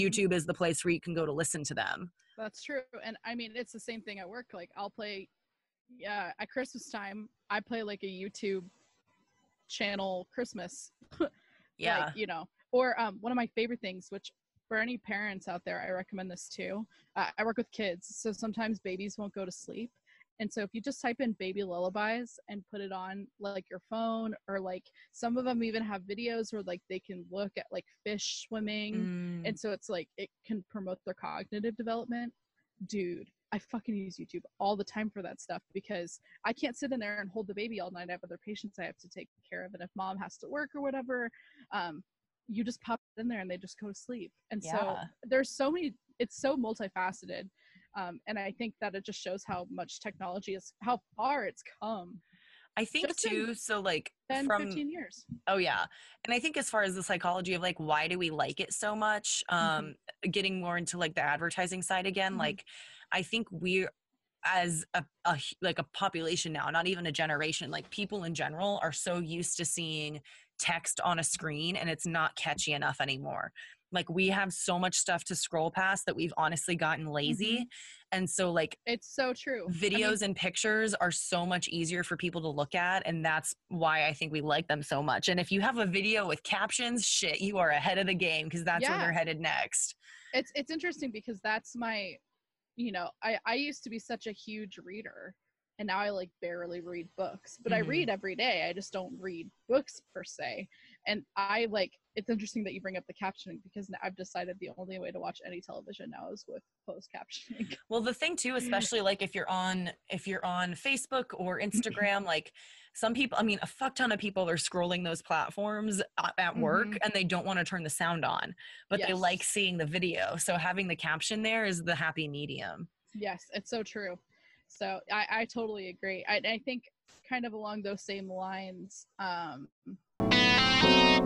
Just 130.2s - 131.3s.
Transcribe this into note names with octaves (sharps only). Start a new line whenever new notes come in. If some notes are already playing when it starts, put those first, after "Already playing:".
Already playing: B1 A2 F#3
B3
C4
B2 F#3 A3 C4 D#4 F#4